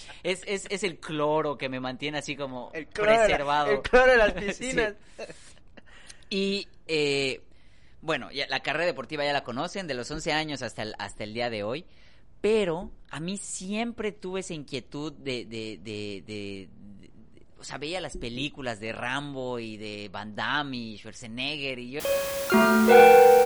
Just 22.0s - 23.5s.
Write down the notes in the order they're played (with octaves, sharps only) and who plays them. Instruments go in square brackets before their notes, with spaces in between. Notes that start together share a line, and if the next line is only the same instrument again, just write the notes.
[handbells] C#5
A3 F#4 F6
A#4 B4 F#5 G5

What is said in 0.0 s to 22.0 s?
Es, es, es el cloro que me mantiene así como el cloro, de la- preservado. el cloro de las Sí. piscinas. Y eh, bueno, ya, la carrera deportiva ya la conocen, de los 11 años hasta el, hasta el día de hoy. Pero a mí siempre tuve esa inquietud de, de- de- o sea, veía las películas de Rambo y de Van Damme y Schwarzenegger y yo